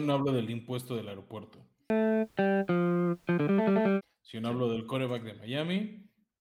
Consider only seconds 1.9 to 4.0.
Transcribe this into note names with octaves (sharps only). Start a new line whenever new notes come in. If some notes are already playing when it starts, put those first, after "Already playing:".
Already playing: A3
G3
F3
F3
D3
G3
A3
G3
A3
G3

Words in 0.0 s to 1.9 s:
no hablo del impuesto del aeropuerto,